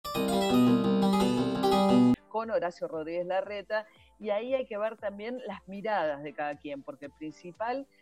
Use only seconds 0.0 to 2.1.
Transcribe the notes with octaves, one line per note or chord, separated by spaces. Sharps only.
D5
C2 D#5
F5
G3
E5
B2 D#5
C2
C2
G3
G#4
B2 A4
C2
C2
G4
G3 G#4
B2